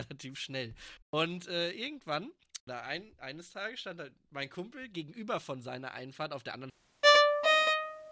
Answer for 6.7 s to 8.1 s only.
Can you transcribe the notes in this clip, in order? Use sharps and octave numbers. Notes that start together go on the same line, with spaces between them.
D5
D#5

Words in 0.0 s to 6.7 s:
relativ schnell. Und äh, irgendwann, da ein, eines Tages stand halt mein Kumpel gegenüber von seiner Einfahrt auf der anderen